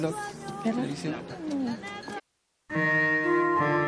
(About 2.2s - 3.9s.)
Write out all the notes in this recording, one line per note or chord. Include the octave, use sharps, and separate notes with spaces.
D#3
F4
D3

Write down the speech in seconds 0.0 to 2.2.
blog, televisión.